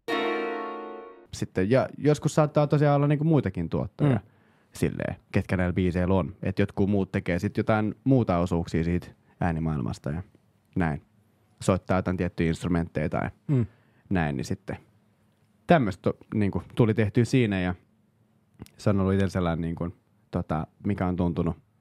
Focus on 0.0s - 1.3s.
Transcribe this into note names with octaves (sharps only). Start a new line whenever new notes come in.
A3 C#4 D#4 F4 F#4 A#4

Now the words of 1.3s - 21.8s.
Sitten, ja joskus saattaa tosiaan olla niin kuin muitakin tuottajia, Mm. Silleen, ketkä näillä biiseillä on. Että jotkut muut tekee sitten jotain muuta osuuksia siitä äänimaailmasta ja näin. Soittaa jotain tiettyjä instrumentteja tai Mm. näin, niin sitten tämmöistä niin kuin, tuli tehtyä siinä ja se on ollut itse sellainen, niin kuin, tota, mikä on tuntunut